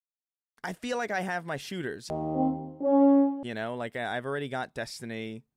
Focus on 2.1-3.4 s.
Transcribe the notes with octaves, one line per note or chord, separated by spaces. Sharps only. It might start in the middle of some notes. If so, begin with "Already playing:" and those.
Already playing: D#2 D#3
C4
C#4